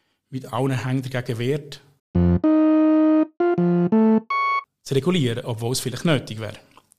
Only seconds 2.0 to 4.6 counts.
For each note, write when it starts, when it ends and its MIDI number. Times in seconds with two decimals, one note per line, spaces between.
2.15 2.36 41
2.44 3.23 63
3.40 3.54 65
3.58 3.87 53
3.92 4.18 57
4.30 4.59 85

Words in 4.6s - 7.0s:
zu regulieren, obwohl es vielleicht nötig wäre.